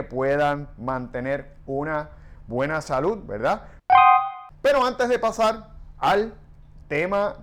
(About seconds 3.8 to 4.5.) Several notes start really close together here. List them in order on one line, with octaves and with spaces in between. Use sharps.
F#5 G5 C6 D#6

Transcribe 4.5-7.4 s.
Pero antes de pasar al tema